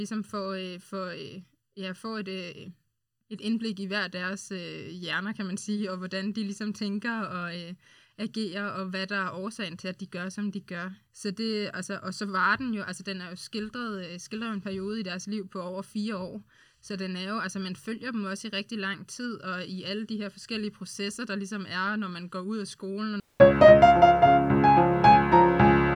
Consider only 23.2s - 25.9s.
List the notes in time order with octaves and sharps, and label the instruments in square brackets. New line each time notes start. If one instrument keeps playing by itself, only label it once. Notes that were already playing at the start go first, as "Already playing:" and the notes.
[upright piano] C#2 [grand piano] C#5
[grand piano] D#5
[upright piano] C#2
[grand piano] F5
[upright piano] F3
[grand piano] F5
[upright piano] C#3 [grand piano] F5
[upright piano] C#2
[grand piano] G#5
[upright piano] F3
[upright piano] C#2 [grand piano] G#5
[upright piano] F3 [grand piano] A#5
[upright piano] C#2 [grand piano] G#5